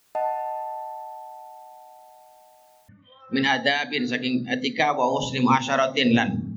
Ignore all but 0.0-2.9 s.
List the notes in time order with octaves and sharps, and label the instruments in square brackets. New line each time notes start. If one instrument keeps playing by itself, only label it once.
[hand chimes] D#5 F#5 A5